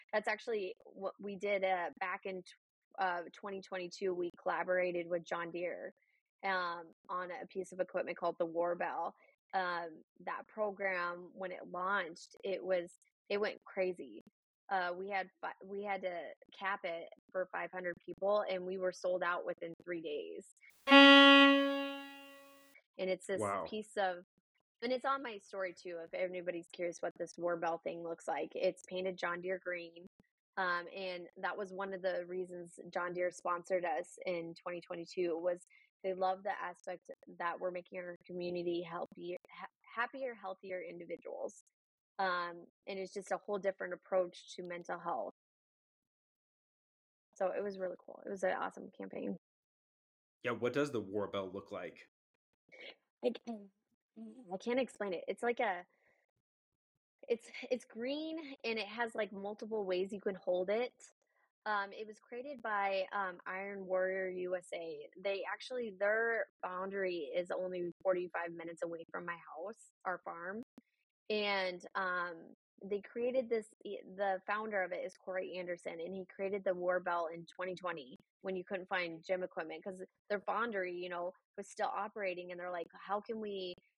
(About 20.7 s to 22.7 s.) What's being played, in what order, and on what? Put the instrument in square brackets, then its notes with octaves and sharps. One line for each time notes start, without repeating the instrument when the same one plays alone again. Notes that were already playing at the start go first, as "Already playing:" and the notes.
[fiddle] C#4